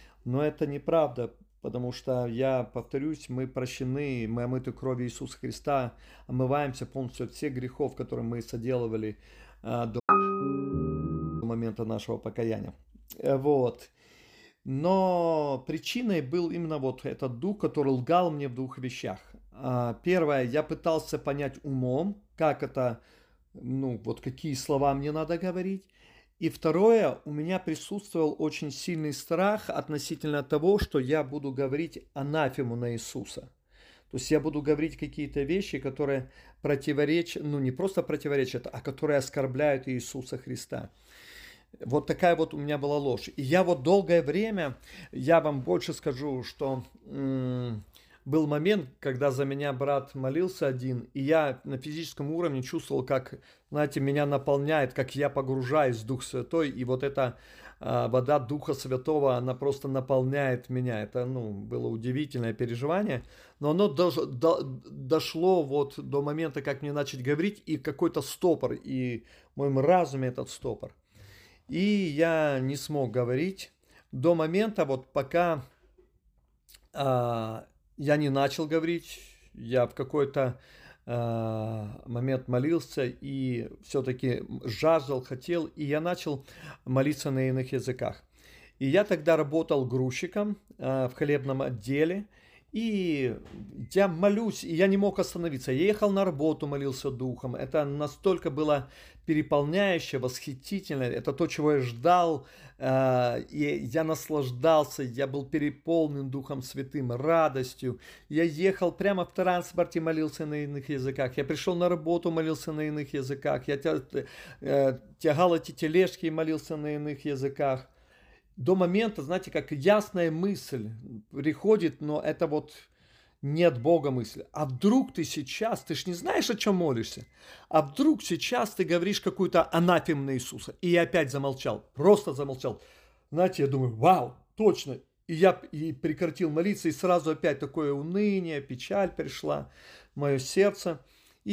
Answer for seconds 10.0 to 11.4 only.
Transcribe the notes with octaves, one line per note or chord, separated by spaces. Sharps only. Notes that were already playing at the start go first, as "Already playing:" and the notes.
G3 D#6
C#3
D#2
E3